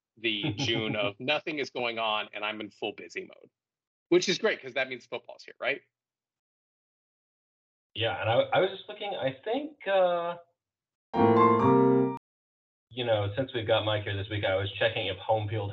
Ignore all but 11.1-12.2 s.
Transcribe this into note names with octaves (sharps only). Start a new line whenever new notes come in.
A2 F3 A#3 G5 A#5
A5 C6
C3 G3 A#3 A#5 D6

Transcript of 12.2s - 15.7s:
you know, since we've got Mike here this week, I was checking if home field